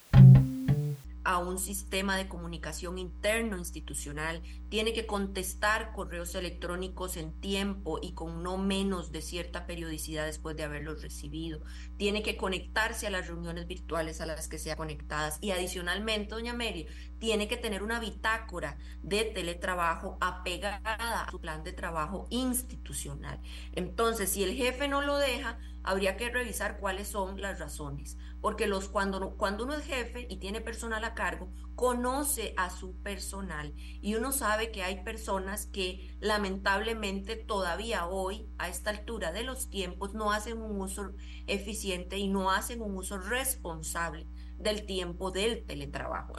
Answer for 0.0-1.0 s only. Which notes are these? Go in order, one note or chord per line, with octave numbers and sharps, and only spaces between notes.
C3 F#3
C4
D3